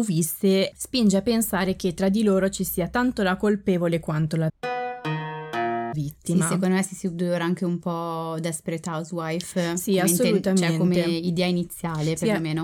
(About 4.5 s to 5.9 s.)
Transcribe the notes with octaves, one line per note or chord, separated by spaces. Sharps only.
B3
D#3
A#2